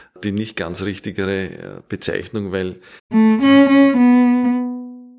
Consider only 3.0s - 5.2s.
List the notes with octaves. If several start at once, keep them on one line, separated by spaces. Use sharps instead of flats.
A3
C#4
C#4
B3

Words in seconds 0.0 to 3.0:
die nicht ganz richtigere äh, Bezeichnung, weil